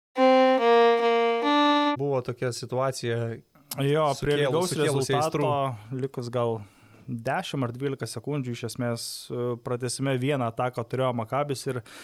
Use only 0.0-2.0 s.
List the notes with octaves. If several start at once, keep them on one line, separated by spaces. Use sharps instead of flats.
C4
A#3
A#3
D4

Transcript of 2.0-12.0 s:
buvo tokia situacija, Jo, prie sukėlus- lygaus sukėlusi rezultato aistrų. likus gal 10 ar 12 sekundžių iš esmės e, pratesime vieną ataką turėjo Makabis ir